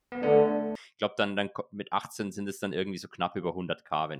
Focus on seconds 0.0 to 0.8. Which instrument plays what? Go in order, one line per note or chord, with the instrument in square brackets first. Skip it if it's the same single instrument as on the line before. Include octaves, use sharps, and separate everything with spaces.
[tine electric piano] B3
[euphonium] D3 [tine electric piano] A3 D4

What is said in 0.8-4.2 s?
Ich glaube, dann, dann mit 18 sind es dann irgendwie so knapp über 100k, wenn